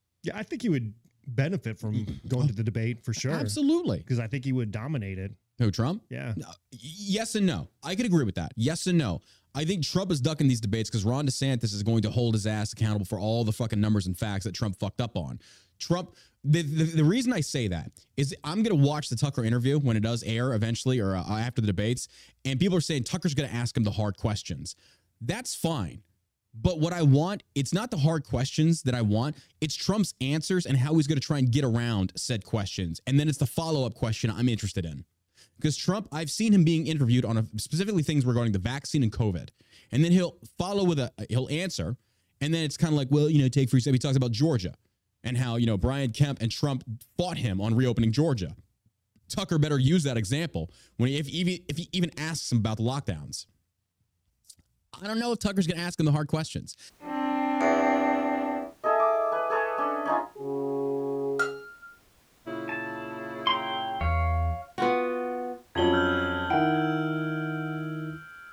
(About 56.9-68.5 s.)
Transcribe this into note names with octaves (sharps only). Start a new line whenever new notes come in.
C4 D4
E2
E4 G#4 A4 D#5
D6
B4 G#5
G#4 A4 B4 C#5
C#4 D4 G#5
C#4 D#4 F4
C#3 F#4 G#4
F6
A#2 C#3 E4
A5
G5 A#5 C6
E2 C#5 F5
B3 F4 F#4
F2 F#3 C#4 G#6 F#7 G7
E6 F6 G6
D#3 E4 F#5 D7
G6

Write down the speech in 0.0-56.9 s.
yeah, I think he would benefit from going to the debate for sure. Absolutely. Because I think he would dominate it. Who, Trump? Yeah. No, yes and no. I could agree with that. Yes and no. I think Trump is ducking these debates because Ron DeSantis is going to hold his ass accountable for all the fucking numbers and facts that Trump fucked up on. Trump, the, the, the reason I say that is I'm going to watch the Tucker interview when it does air eventually or uh, after the debates, and people are saying Tucker's going to ask him the hard questions. That's fine. But what I want, it's not the hard questions that I want. It's Trump's answers and how he's going to try and get around said questions. And then it's the follow up question I'm interested in. Because Trump, I've seen him being interviewed on a, specifically things regarding the vaccine and COVID. And then he'll follow with a, he'll answer. And then it's kind of like, well, you know, take free. He talks about Georgia and how, you know, Brian Kemp and Trump fought him on reopening Georgia. Tucker better use that example when he, if, even, if he even asks him about the lockdowns. I don't know if Tucker's going to ask him the hard questions.